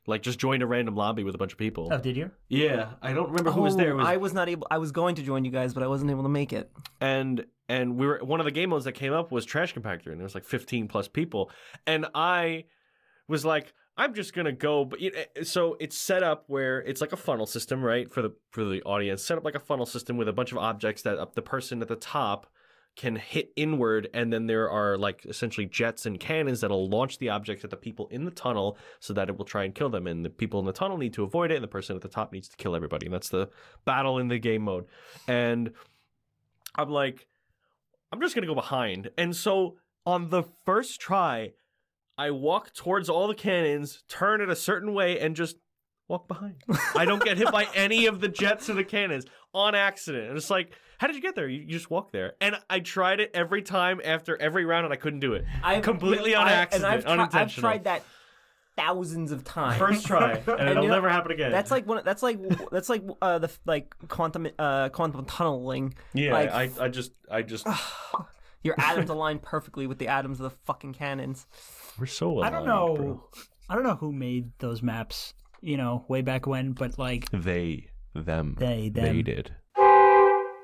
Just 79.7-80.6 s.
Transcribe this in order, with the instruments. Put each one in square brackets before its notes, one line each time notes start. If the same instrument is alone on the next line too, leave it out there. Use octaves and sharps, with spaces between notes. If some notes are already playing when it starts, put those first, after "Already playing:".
[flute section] G4 B4 C5 [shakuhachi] G#5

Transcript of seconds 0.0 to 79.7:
Like just joined a random lobby with a bunch of people. oh, did you? Yeah, I don't remember who was there. It was, oh, I was not able. I was going to join you guys, but I wasn't able to make it. and and we were one of the game modes that came up was Trash Compactor, and there was like fifteen plus people, and I was like. I'm just gonna go, but you eh, eh, so it's set up where it's like a funnel system, right? For the for the audience, set up like a funnel system with a bunch of objects that the person at the top can hit inward, and then there are like essentially jets and cannons that'll launch the objects at the people in the tunnel, so that it will try and kill them. And the people in the tunnel need to avoid it, and the person at the top needs to kill everybody. And that's the battle in the game mode. And I'm like, I'm just gonna go behind. And so on the first try, I walk towards all the cannons, turn it a certain way, and just walk behind. I don't get hit by any of the jets or the cannons on accident. And it's like, how did you get there? You, you just walk there. And I tried it every time after every round, and I couldn't do it. I've, Completely on I- accident, and I've, tri- I've tried that thousands of times. First try, and, it'll you know, never happen again. That's like one. That's like that's like uh, the like quantum uh, quantum tunneling. yeah. like, I, I just, I just, Your atoms align perfectly with the atoms of the fucking cannons. We're so. I don't know. bro. I don't know who made those maps, you know, way back when, but like, They, them, They, them. did.